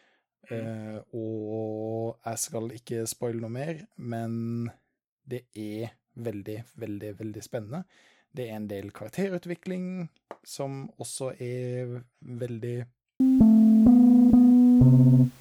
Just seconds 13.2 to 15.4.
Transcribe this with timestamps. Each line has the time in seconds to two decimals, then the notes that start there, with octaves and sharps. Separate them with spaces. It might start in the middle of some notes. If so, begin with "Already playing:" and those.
Already playing: C4
13.40 A3
13.86 B3
14.33 B3
14.81 C3